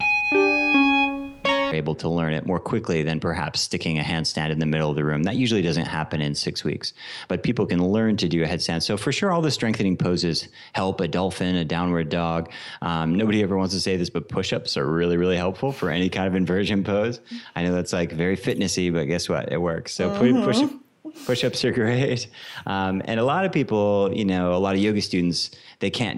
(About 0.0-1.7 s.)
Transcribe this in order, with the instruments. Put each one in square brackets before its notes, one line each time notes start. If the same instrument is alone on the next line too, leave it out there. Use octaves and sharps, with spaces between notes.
[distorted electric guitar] G#5
[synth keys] D4 G4
C#4
[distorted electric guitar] C#4 [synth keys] C#5 A#5